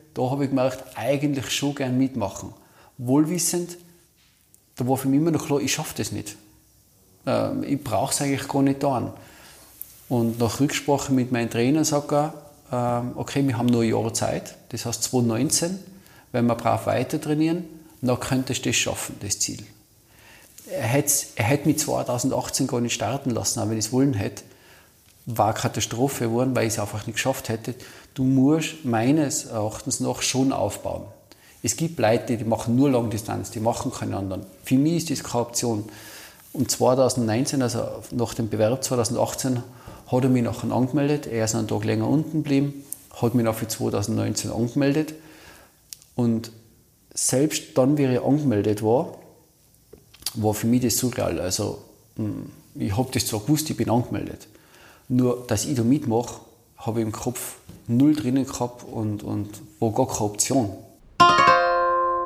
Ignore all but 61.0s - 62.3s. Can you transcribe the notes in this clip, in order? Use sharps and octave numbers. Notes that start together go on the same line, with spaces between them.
F4
D#5
C#5
C5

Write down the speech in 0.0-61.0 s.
da habe ich gemerkt, eigentlich schon gern mitmachen. Wohlwissend, da war für mich immer noch klar, ich schaffe das nicht. Ähm, ich brauche es eigentlich gar nicht tun. Und nach Rücksprache mit meinem Trainer sagt er, ähm, okay, wir haben nur ein Jahr Zeit, das heißt 2019, wenn wir brav weiter trainieren, dann könntest du das schaffen, das Ziel. Er hätte, er mich 2018 gar nicht starten lassen, aber wenn ich es wollen hätte, war Katastrophe geworden, weil ich es einfach nicht geschafft hätte. Du musst meines Erachtens noch schon aufbauen. Es gibt Leute, die machen nur Langdistanz, die machen keinen anderen. Für mich ist das keine Option. Und 2019, also nach dem Bewerb 2018, hat er mich nachher angemeldet. Er ist einen Tag länger unten geblieben, hat mich noch für 2019 angemeldet. Und selbst dann, wie er angemeldet war, war für mich das surreal. Also, hm, ich habe das zwar gewusst, ich bin angemeldet. Nur, dass ich da mitmache, habe ich im Kopf null drinnen gehabt und, und war gar keine Option